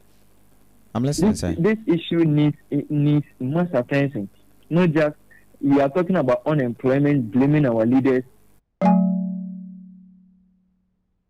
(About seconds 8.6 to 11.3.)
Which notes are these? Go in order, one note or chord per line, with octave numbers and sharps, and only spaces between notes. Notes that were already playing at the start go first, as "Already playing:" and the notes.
F#3 A3 G#5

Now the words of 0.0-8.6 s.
I'm listening, this, sir. this issue needs it needs much attention. Not just we are talking about unemployment, blaming our leaders,